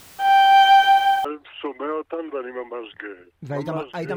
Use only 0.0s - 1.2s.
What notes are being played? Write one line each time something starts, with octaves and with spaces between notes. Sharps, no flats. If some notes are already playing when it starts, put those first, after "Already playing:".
G5